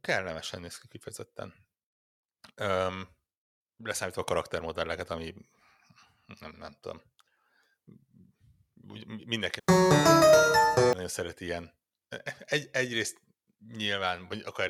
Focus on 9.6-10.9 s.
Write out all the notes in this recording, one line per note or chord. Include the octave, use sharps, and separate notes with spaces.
F#3
D3
E4
D#5
A#4
A5
B2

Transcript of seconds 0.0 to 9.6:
kellemesen néz ki kifejezetten. Um, leszámítva a karaktermodelleket, ami nem, nem tudom. Mindenki